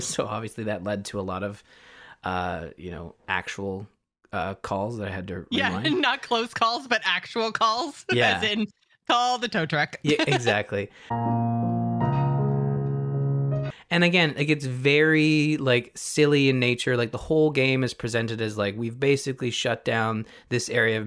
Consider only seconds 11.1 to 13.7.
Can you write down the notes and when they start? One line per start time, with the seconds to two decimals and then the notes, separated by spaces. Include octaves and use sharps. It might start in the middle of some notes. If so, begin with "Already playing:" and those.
Already playing: A#2 A#3 G#5 A#5
11.26 A#2
11.63 F3
12.00 C#2 A#5
12.38 G#3
12.76 C#2
13.14 C#3
13.52 D#5